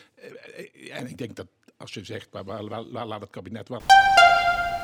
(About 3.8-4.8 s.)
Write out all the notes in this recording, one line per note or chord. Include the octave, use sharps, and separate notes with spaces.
G5
F5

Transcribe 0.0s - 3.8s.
Uh, en ik denk dat als je zegt, waar, waar, waar, laat het kabinet, waar